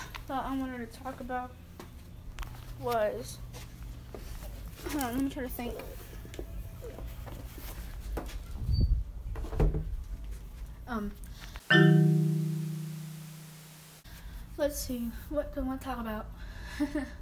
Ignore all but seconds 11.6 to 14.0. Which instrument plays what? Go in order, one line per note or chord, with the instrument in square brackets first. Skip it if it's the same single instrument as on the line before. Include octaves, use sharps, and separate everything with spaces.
[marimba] D#3 F#3 E4 F4 G4